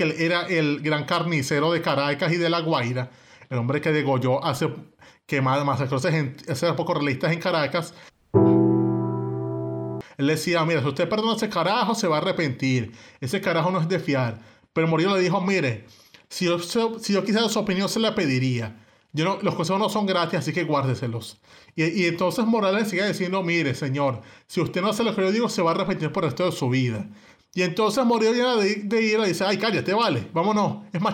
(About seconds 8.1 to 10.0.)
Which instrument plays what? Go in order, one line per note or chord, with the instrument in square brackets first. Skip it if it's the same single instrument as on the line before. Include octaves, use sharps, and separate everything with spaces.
[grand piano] B2 G3 E4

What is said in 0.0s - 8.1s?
él era el gran carnicero de Caracas y de La Guaira, el hombre que degolló hace que masacró ese poco realistas en Caracas,